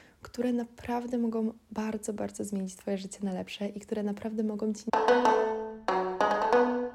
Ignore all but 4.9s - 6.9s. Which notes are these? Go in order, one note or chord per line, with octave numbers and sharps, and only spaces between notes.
A3
B3
A3
F#3
G#3
G#3
A3
B3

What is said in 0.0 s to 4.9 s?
które naprawdę mogą bardzo, bardzo zmienić Twoje życie na lepsze i które naprawdę mogą Ci